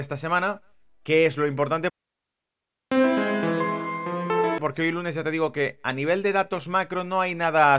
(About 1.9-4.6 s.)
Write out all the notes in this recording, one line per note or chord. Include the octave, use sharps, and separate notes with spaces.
C4
E4
G#3
E3
C6
F3
A4
E4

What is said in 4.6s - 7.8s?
Porque hoy lunes ya te digo que a nivel de datos macro no hay nada